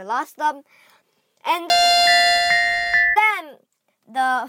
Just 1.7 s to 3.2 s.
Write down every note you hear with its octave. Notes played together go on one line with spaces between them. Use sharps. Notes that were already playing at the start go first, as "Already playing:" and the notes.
Already playing: F5 G6 A6
A6 B6
A#6 C7
A6 B6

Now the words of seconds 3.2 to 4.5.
then the